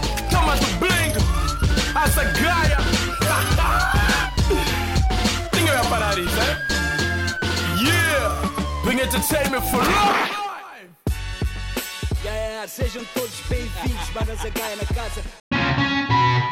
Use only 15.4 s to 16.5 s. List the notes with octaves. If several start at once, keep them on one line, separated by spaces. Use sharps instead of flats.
C#4 F4
C#4
B2 B5